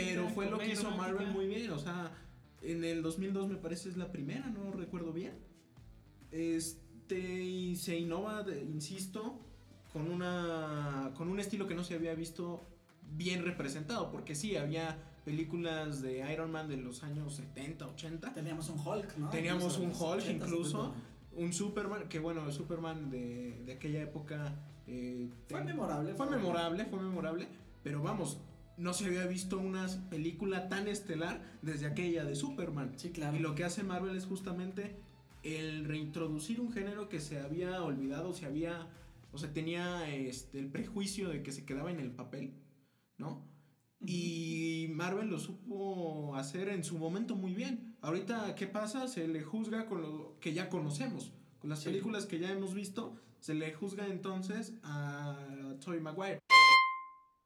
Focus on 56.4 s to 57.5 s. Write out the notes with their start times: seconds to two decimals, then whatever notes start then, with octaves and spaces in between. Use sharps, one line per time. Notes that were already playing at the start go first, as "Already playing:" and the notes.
56.51 C6